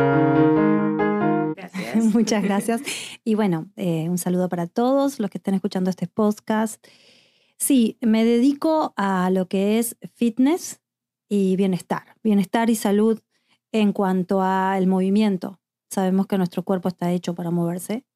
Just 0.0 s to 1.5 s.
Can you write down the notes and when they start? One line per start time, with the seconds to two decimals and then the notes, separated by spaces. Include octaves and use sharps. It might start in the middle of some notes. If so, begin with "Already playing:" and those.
Already playing: C#3 A#4
0.13 D#3
0.35 D#3
0.56 G#3
0.78 D#3
0.99 G#3 G#4
1.20 D#3 F4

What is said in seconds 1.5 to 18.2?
Gracias. muchas gracias. Y bueno, eh, un saludo para todos los que estén escuchando este podcast. Sí, me dedico a lo que es fitness y bienestar. Bienestar y salud en cuanto al movimiento. Sabemos que nuestro cuerpo está hecho para moverse.